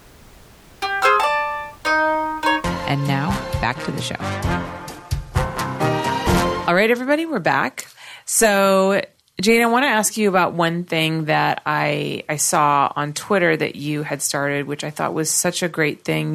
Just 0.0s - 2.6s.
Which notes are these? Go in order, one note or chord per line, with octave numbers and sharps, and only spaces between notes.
G4
G#4 C5 E6 F6
D5 A5
D#4 D#5
D#4 C#5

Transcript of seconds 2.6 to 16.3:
And now back to the show. All right, everybody, we're back. So, Jane, I want to ask you about one thing that I I saw on Twitter that you had started, which I thought was such a great thing.